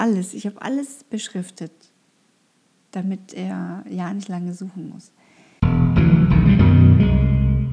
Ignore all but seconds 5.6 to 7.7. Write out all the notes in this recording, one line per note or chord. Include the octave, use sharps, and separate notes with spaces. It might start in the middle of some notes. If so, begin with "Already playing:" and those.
E1
F1 D2 E3 F#3
E1 B1 D#3
G2 G3 G#3
F#2 B2 D#3 F#3
C2 G#3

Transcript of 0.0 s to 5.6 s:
alles. Ich habe alles beschriftet, damit er ja nicht lange suchen muss.